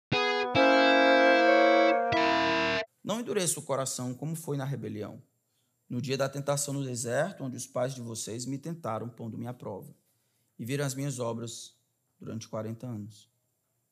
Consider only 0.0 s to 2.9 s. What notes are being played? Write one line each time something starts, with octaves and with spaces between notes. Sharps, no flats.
B3 G#4
A#3 C#4 E4 C5
C#5
E4 A#4 E5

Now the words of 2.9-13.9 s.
não endureça o coração como foi na rebelião, no dia da tentação no deserto, onde os pais de vocês me tentaram pondo minha prova, e viram as minhas obras durante 40 anos.